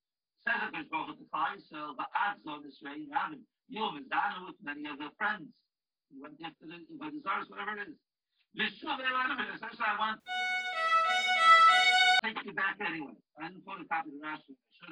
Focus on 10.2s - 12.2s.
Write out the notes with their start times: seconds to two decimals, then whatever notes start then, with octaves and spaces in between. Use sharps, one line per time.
10.28 F#5
10.75 E5
11.07 F#5
11.38 E5
11.70 F#5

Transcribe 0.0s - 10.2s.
Says a Kosh Baruch the Klai, so the odds on this way, Rabin, you have Zana with many of their friends. You went after the, by the Zars, whatever it is. Vishuv Elanamid, essentially I want